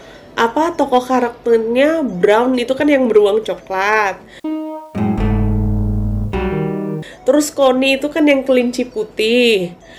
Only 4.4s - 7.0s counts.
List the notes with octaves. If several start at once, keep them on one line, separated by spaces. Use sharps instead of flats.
D#4
F#2 A2 G#3
F#1 G#2 A3
B1 G3 F#4
D#3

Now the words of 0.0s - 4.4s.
apa tokoh karakternya Brown itu kan yang beruang coklat.